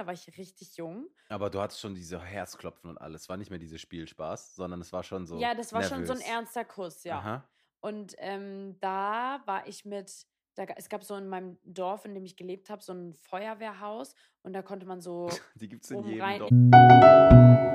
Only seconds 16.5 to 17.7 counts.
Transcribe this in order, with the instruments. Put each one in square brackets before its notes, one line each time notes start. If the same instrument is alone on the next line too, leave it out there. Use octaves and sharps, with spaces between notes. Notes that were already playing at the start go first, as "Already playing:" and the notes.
Already playing: [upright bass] B2
[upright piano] F#5
F#5
E5
[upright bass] B2